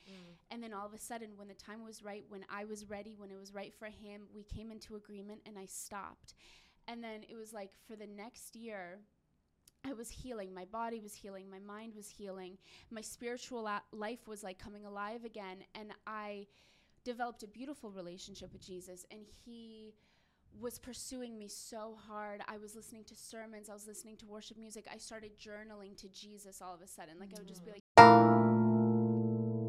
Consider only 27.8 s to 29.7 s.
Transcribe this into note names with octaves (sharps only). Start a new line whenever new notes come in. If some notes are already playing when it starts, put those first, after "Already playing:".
A#2 E3 A3 D4 E4 A#4 F5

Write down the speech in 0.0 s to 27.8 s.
Mm. And then all of a sudden, when the time was right, when I was ready, when it was right for him, we came into agreement and I stopped. And then it was like for the next year, I was healing. My body was healing. My mind was healing. My spiritual a- life was like coming alive again. And I developed a beautiful relationship with Jesus. And he was pursuing me so hard. I was listening to sermons, I was listening to worship music. I started journaling to Jesus all of a sudden. Like I would just be mm-hmm.